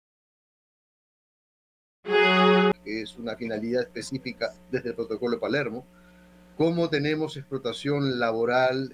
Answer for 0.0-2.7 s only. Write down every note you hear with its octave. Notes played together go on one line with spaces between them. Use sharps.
F#3 G#4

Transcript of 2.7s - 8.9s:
que es una finalidad específica desde el protocolo de Palermo, cómo tenemos explotación laboral